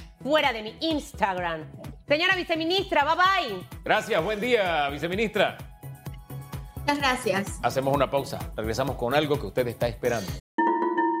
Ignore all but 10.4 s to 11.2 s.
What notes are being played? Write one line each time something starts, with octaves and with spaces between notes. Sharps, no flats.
E4
F4
F4
E4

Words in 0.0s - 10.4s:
Fuera de mi Instagram. Señora viceministra, bye bye. Gracias, buen día, viceministra. Muchas gracias. Hacemos una pausa. Regresamos con algo que usted está esperando.